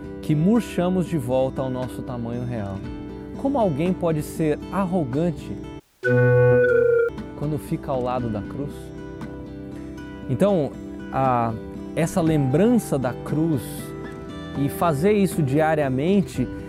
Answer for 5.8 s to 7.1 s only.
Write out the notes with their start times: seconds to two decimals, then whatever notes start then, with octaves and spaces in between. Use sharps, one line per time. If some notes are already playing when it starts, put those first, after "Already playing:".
6.05 E2 B2 B4
6.69 A#4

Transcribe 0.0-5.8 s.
que murchamos de volta ao nosso tamanho real. Como alguém pode ser arrogante